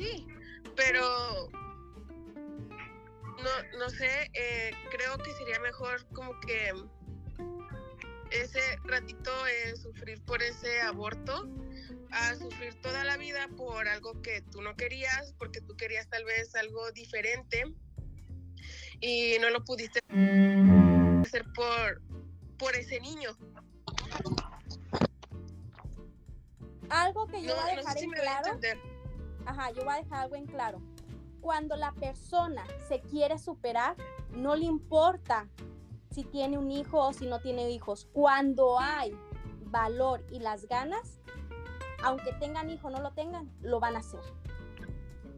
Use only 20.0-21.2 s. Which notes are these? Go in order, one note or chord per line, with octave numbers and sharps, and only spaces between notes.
G3
F2